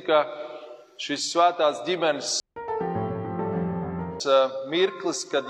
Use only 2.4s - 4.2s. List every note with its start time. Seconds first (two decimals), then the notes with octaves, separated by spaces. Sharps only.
2.56 A#4
2.68 A4
2.80 F3 G4
2.95 A2
3.09 A2
3.25 F3
3.39 G3 A4
3.53 F2
3.69 G3
3.83 F2
3.99 A#4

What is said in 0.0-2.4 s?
ka šis svētās ģimenes